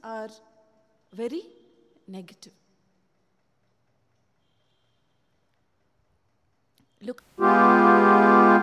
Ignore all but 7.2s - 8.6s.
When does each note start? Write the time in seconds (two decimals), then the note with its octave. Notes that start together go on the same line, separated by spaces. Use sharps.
7.40 G#3 B3 F4 G4